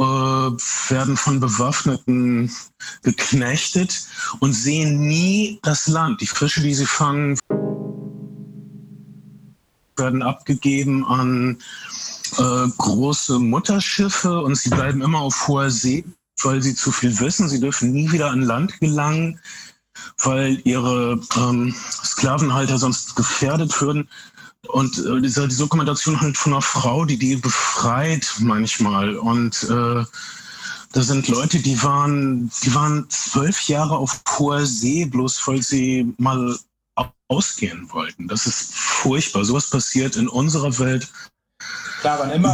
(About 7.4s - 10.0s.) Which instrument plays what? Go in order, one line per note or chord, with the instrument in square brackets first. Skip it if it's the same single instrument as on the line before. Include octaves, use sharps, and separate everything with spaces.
[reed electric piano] C3 D#3 G3 G#3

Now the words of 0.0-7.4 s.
werden von Bewaffneten geknechtet und sehen nie das Land. Die Fische, die sie fangen,